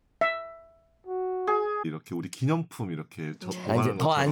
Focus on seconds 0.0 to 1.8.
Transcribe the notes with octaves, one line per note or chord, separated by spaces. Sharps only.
E5
F#4
G#4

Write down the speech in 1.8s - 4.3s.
이렇게 우리 기념품 이렇게 저 아, 이제 더안